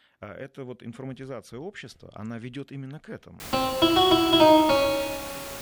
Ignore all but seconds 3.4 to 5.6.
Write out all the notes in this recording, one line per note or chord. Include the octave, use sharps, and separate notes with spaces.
C4
E4
F#4
E4
E4
D#4
C#4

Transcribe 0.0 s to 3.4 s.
А это вот информатизация общества, она ведет именно к этому.